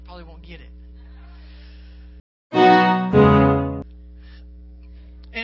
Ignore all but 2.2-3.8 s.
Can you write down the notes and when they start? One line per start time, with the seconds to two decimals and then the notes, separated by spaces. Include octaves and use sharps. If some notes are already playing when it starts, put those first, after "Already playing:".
2.53 B2 F#3 B3 D#4 F#4
3.12 E2 C#3 G#3 B3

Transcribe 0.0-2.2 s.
probably won't get it.